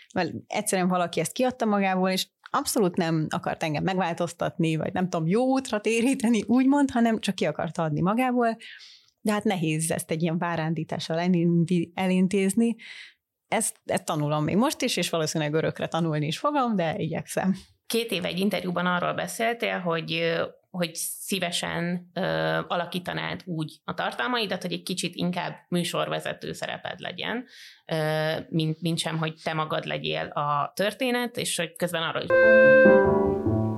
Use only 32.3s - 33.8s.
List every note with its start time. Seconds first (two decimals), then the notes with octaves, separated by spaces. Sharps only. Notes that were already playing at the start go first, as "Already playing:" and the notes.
Already playing: A#2 C5
32.43 A3
32.64 D3
32.85 G3
33.04 D2
33.26 D2
33.46 A2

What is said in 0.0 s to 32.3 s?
Mert egyszerűen valaki ezt kiadta magából, és abszolút nem akart engem megváltoztatni, vagy nem tudom, jó útra téríteni, úgymond, hanem csak ki akarta adni magából, de hát nehéz ezt egy ilyen várándítással elintézni. Ezt, ezt tanulom még most is, és valószínűleg örökre tanulni is fogom, de igyekszem. Két éve egy interjúban arról beszéltél, hogy hogy szívesen ö, alakítanád úgy a tartalmaidat, hogy egy kicsit inkább műsorvezető szereped legyen, ö, mint, mint sem, hogy te magad legyél a történet, és hogy közben arról is